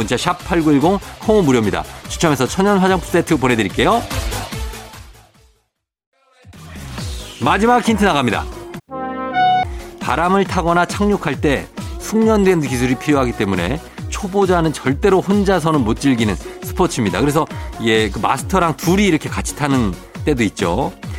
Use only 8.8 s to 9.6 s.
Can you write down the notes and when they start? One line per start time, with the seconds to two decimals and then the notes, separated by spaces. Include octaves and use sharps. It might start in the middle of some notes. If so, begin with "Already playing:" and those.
8.89 D#2 D#3 G3 C4
9.31 C2 C3 E3 F#5